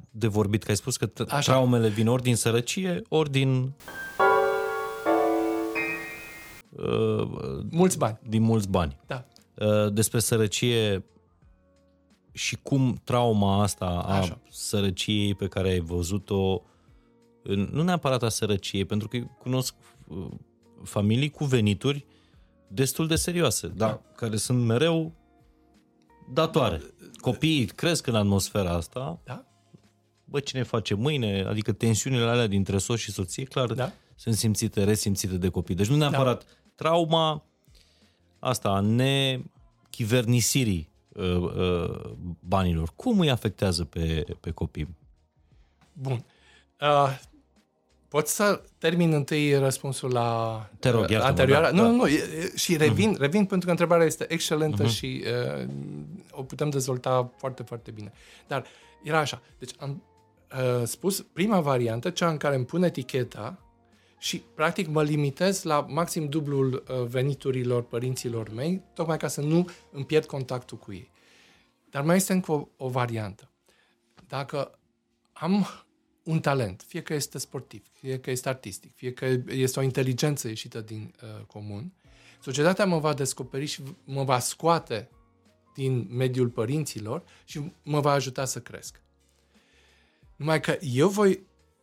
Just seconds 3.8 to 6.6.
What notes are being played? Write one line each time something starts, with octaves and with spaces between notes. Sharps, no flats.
G6
G4 A4 C#5 B5 F6
E4 A4 C#5 D5 F5 F#5
A#6 C7 D7 D#7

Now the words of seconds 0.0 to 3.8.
de vorbit, că ai spus că t- Așa. traumele vin ori din sărăcie, ori din,